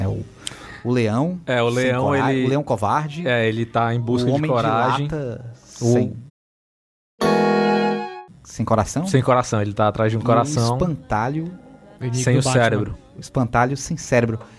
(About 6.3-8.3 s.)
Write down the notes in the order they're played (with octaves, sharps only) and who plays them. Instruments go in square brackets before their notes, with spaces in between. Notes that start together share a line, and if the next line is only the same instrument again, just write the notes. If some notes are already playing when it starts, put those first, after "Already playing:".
[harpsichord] E2 A3 C#6 [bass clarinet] G#3 [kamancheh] F#4 G#5 [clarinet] A#4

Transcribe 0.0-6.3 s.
né? O, o leão, É, o leão, cora- ele- o leão covarde, É, ele tá em busca o de homem coragem. de lata O- sem,